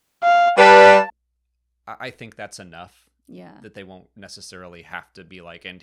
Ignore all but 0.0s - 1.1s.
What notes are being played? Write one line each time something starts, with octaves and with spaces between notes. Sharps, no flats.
F5
G3 B4 A5